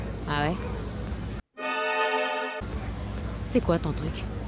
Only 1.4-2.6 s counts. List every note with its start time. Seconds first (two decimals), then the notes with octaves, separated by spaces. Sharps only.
1.60 C4 A4 D#5 F#5 A5 A#5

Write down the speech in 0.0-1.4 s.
Ah ouais?